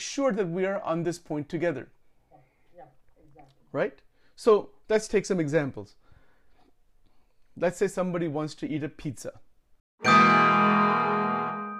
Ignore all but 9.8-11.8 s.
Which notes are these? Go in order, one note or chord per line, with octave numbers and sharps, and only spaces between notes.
B2 E3 G#3 A#3 D#6 G6 D7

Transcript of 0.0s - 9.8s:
sure that we are on this point together. Yeah, exactly. Right? So let's take some examples. Let's say somebody wants to eat a pizza.